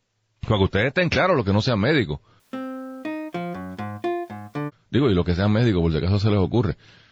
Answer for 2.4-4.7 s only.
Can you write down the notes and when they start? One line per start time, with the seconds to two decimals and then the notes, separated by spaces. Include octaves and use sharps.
2.53 C4
3.05 D#4
3.34 F3
3.54 F#2
3.78 G#2
4.04 F4
4.30 G#2
4.55 D3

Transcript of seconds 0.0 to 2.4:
Para que ustedes estén claros, los que no sean médicos.